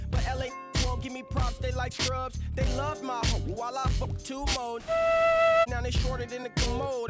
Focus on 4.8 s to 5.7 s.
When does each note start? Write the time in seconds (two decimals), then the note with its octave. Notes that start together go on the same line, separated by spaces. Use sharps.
4.88 E5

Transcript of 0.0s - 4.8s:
But LA won't give me props, they like scrubs. They love my hoe while I fuck two more.